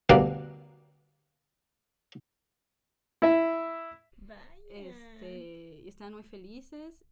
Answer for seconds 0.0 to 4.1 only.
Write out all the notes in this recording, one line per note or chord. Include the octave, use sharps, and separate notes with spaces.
D2 B2 G3 A#3
E4 E5